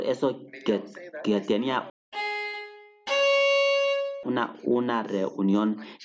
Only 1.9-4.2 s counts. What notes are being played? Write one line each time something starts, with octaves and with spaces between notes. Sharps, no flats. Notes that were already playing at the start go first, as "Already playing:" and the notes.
G#4
C#5